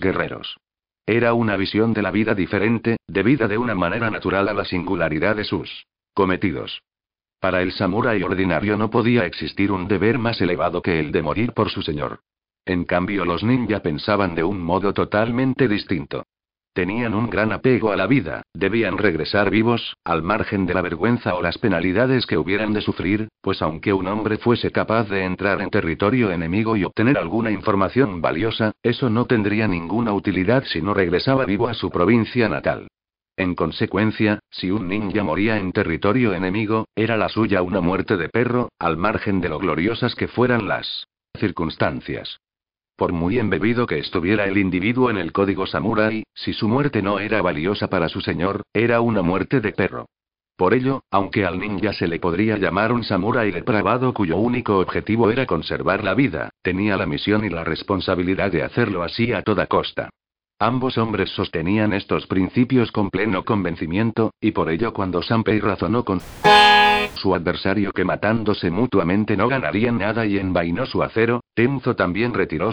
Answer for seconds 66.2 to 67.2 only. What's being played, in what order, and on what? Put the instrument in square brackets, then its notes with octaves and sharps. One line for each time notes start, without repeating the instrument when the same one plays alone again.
[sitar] G#3 B3 [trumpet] G#5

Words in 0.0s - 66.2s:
guerreros. Era una visión de la vida diferente, debida de una manera natural a la singularidad de sus cometidos. Para el samurái ordinario no podía existir un deber más elevado que el de morir por su señor. En cambio, los ninja pensaban de un modo totalmente distinto. Tenían un gran apego a la vida, debían regresar vivos, al margen de la vergüenza o las penalidades que hubieran de sufrir, pues aunque un hombre fuese capaz de entrar en territorio enemigo y obtener alguna información valiosa, eso no tendría ninguna utilidad si no regresaba vivo a su provincia natal. En consecuencia, si un ninja moría en territorio enemigo, era la suya una muerte de perro, al margen de lo gloriosas que fueran las circunstancias. Por muy embebido que estuviera el individuo en el código samurái, si su muerte no era valiosa para su señor, era una muerte de perro. Por ello, aunque al ninja se le podría llamar un samurái depravado cuyo único objetivo era conservar la vida, tenía la misión y la responsabilidad de hacerlo así a toda costa. Ambos hombres sostenían estos principios con pleno convencimiento, y por ello cuando Sanpei razonó con